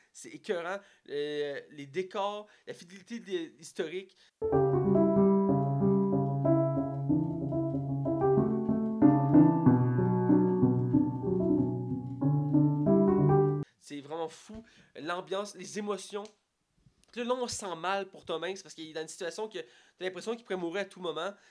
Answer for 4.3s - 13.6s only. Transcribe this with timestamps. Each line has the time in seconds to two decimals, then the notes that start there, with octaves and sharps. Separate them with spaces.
4.42 A4
4.52 C#3 G4
4.73 F#4
4.84 G3
4.95 E4
5.16 G3
5.49 C#3
5.80 G3
6.12 C#3
6.44 C#3 E4
6.76 C#3
7.09 E3 D4
7.30 E4
7.41 C#3
7.52 E4
7.73 C#3
7.89 C#4
8.05 C#3 E4
8.21 G4
8.37 A3 F#4
8.69 A3
9.02 C#3 D4
9.33 E3 D4
9.66 B2
9.98 F#3
10.29 F#3 D4
10.62 B2
10.93 B2 D4
11.22 G4
11.26 F#3 F#4
11.40 E4
11.49 D4
11.58 B2 C#4
11.90 B2
12.21 D3 C#4
12.53 D3 D4
12.86 G3 E4
13.08 F#4
13.18 D3
13.29 G4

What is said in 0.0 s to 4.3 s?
C'est écœurant. Les décors, la fidélité historique,